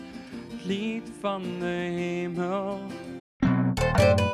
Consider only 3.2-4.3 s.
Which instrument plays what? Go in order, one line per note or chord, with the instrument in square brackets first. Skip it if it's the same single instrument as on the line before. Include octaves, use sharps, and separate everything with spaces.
[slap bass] B2 F#3 C4
[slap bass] D#1 [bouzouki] A4 C5
[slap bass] F#2 A2 [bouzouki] D3 G4 C5
[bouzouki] B4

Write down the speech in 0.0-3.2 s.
Het lied van de hemel.